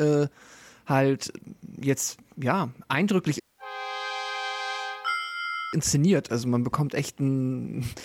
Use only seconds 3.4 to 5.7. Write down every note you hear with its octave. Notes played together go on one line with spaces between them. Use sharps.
G#4 C5 G5
E6 F6 C7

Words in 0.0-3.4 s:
äh, halt jetzt ja eindrücklich